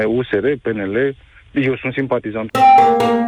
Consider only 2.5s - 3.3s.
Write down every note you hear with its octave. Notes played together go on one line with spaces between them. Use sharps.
C4
A#3
A#3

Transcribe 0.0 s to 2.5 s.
USR, PNL, eu sunt simpatizant